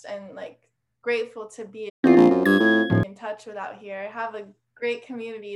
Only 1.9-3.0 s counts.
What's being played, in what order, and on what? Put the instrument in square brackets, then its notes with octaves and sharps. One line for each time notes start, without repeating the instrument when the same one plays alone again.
[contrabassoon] E2 [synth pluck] C4 F4
[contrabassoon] A#1
F#2
[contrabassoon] G2 [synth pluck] G#6
[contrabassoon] A2
[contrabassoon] D#1 [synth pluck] A2 F3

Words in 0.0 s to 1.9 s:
and like grateful to be